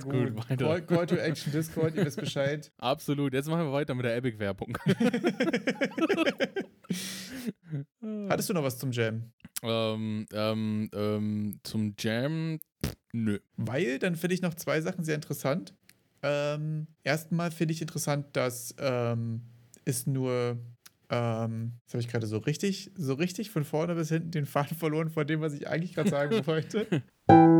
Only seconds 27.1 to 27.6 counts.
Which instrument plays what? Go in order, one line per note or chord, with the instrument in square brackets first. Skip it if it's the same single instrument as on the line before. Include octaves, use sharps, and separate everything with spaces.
[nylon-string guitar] E3 G5